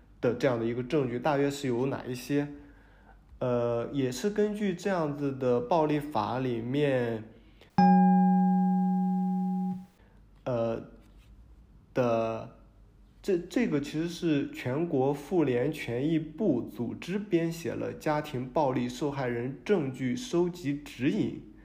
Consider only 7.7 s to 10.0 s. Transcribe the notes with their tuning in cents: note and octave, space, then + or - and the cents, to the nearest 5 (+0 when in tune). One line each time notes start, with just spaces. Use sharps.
F#3 +0 G#5 -45